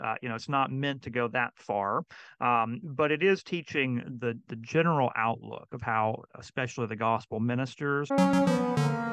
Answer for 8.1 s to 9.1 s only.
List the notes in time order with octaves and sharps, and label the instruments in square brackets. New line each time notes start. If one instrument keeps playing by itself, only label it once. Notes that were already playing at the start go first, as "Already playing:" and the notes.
Already playing: [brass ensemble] C#4
[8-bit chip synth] F#3
F#3
[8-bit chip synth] F3 [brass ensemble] B3
[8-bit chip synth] D3 [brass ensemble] A#3